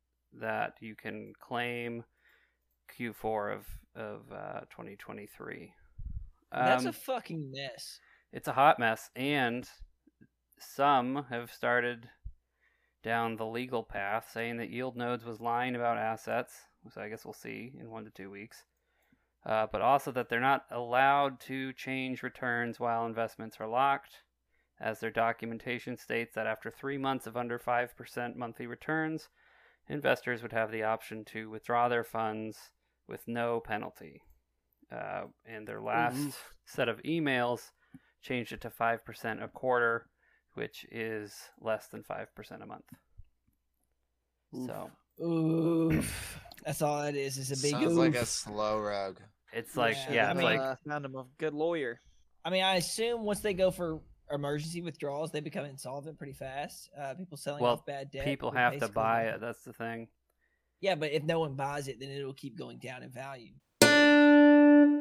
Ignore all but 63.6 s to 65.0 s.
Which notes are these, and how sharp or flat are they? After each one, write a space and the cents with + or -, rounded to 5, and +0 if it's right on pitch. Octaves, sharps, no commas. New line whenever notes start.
D4 -5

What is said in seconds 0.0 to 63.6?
that you can claim Q4 of of uh, 2023. that's Um, a fucking mess it's a hot mess, and some have started down the legal path, saying that Yield Nodes was lying about assets, So I guess we'll see in one to two weeks. Uh, but also that they're not allowed to change returns while investments are locked, as their documentation states that after three months of under 5% monthly returns, investors would have the option to withdraw their funds with no penalty. Uh, and their last set of emails changed it to 5% a quarter, which is less than 5% a month. Oof. So Oof. That's all that is. Is a big Sounds oof. like a slow rug. It's like Yeah, yeah, I it's mean, like uh, found him a good lawyer. I mean, I assume once they go for emergency withdrawals, they become insolvent pretty fast. Uh, people selling Well, off bad debt. people have to buy it. That's the thing. Yeah, but if no one buys it, then it'll keep going down in value.